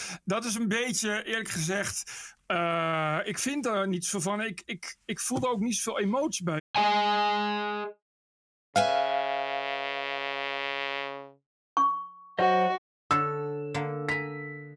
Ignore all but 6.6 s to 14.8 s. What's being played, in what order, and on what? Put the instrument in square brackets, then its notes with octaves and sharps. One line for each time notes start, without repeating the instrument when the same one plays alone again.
[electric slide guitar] G#4 D#5 G#5
[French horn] C#3 [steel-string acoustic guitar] B4 E5 G#5 [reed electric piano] F5
[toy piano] C#6
[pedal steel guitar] F#3 C5 D#5 [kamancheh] F#4 [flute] F#5
[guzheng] D3 A4 C#5 [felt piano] E6
[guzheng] D3 A#3
[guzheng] G#5 A#5 [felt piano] B6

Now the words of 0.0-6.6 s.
Dat is een beetje, eerlijk gezegd. Uh, ik vind er niets van. Ik, ik, ik voel er ook niet zoveel emotie bij.